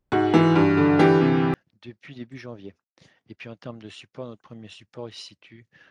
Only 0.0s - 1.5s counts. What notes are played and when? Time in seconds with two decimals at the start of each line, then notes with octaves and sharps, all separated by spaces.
0.12 G#2 F#4
0.34 E3
0.56 G2
0.77 D3
0.99 E3 G4
1.21 C3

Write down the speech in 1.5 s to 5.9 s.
depuis début janvier. Et puis en termes de support, notre premier support se situe